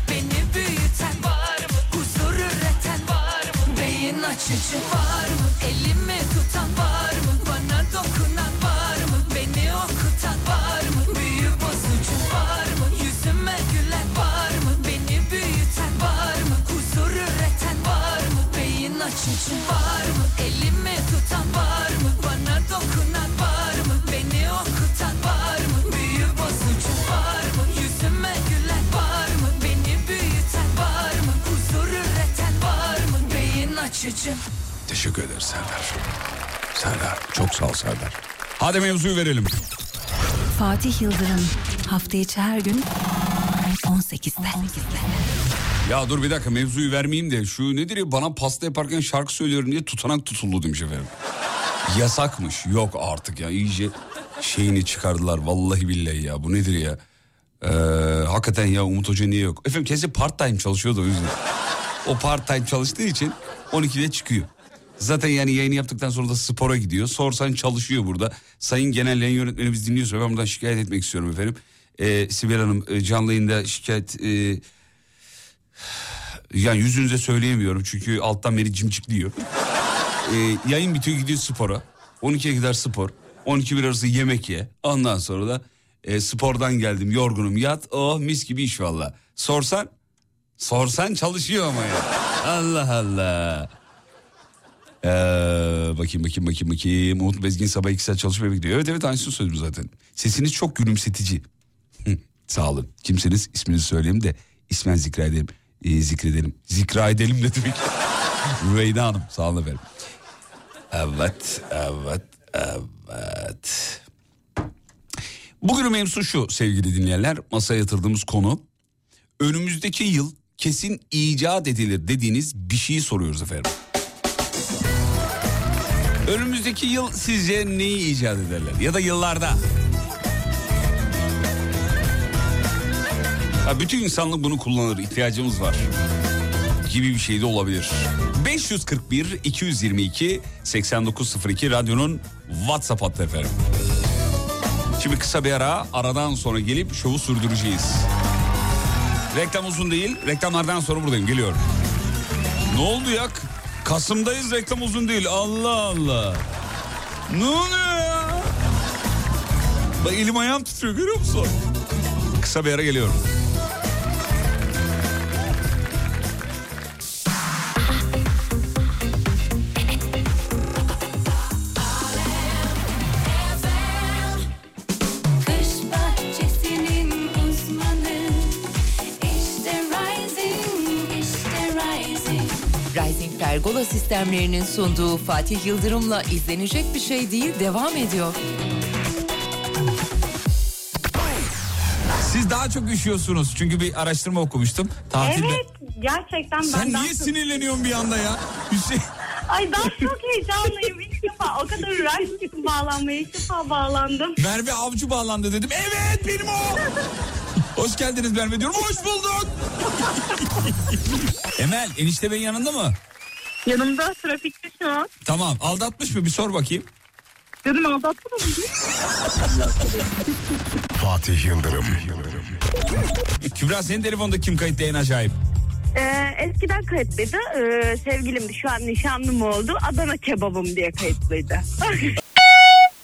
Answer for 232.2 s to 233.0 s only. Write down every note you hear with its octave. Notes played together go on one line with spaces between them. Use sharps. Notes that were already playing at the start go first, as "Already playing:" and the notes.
F#5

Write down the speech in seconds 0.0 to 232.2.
Beni büyüten var mı? Huzur üreten var mı? Beyin açıcı var mı? Elimi tutan var mı? Bana dokunan var mı? Beni okutan var mı? Büyük bozucu var mı? Yüzüme gülen var mı? Beni büyüten var mı? Huzur üreten var mı? Beyin açıcı var mı? Elimi tutan var mı? Basıncı. Teşekkür ederiz Serdar. Serdar çok sağ ol Serdar. Hadi mevzuyu verelim. Fatih Yıldırım hafta içi her gün 18'de. Ya dur bir dakika mevzuyu vermeyeyim de şu nedir ya bana pasta yaparken şarkı söylüyorum diye tutanak tutuldu demiş efendim. Yasakmış yok artık ya iyice şeyini çıkardılar vallahi billahi ya bu nedir ya. Ee, hakikaten ya Umut Hoca niye yok? Efendim kesin part time çalışıyordu o yüzden. O part time çalıştığı için 12'de çıkıyor. Zaten yani yayını yaptıktan sonra da spora gidiyor. Sorsan çalışıyor burada. Sayın Genel Yayın Yönetmenimiz dinliyorsa ben buradan şikayet etmek istiyorum efendim. Ee, Sibel Hanım e, canlı yayında şikayet... E, yani yüzünüze söyleyemiyorum çünkü alttan beni cimcikliyor. Ee, yayın bitiyor gidiyor spora. 12'ye gider spor. 12 bir arası yemek ye. Ondan sonra da e, spordan geldim yorgunum yat. Oh mis gibi iş valla. Sorsan sorsan çalışıyor ama ya. Allah Allah. Ee, bakayım bakayım bakayım bakayım. Umut Bezgin sabah 2 saat çalışmaya gidiyor. Evet evet aynısını söyledim zaten. Sesiniz çok gülümsetici. Sağ olun. Kimseniz isminizi söyleyeyim de ismen zikredelim. Ee, zikredelim. Zikra edelim ne demek? Rüveyda Hanım sağ olun efendim. Evet, evet, evet. Bugünün mevzusu şu sevgili dinleyenler. Masaya yatırdığımız konu. Önümüzdeki yıl kesin icat edilir dediğiniz bir şeyi soruyoruz efendim. Önümüzdeki yıl sizce neyi icat ederler? Ya da yıllarda? Ya bütün insanlık bunu kullanır. ihtiyacımız var. Gibi bir şey de olabilir. 541 222 8902 radyonun WhatsApp hattı efendim. Şimdi kısa bir ara aradan sonra gelip şovu sürdüreceğiz. Reklam uzun değil. Reklamlardan sonra buradayım. Geliyorum. Ne oldu ya? Kasım'dayız reklam uzun değil. Allah Allah. Ne oluyor ya? Bak elim ayağım titriyor görüyor musun? Kısa bir ara geliyorum. Pergola sistemlerinin sunduğu Fatih Yıldırım'la izlenecek bir şey değil devam ediyor. Siz daha çok üşüyorsunuz. Çünkü bir araştırma okumuştum. Tatilde. Evet gerçekten Sen ben daha niye çok- sinirleniyorsun bir anda ya? Hüseyin. Ay ben çok heyecanlıyım ilk defa o kadar uğraştım bağlanmaya ilk defa bağlandım. Merve Avcı bağlandı dedim. Evet benim o. Hoş geldiniz Merve diyorum. Hoş bulduk. Emel enişte beyin yanında mı? Yanımda trafikte şu an. Tamam aldatmış mı bir sor bakayım. Dedim aldattın mı? Fatih Yıldırım. Kübra senin telefonda kim kayıtlı en acayip? Ee, eskiden kayıtlıydı. Ee, sevgilimdi şu an nişanlım oldu. Adana kebabım diye kayıtlıydı.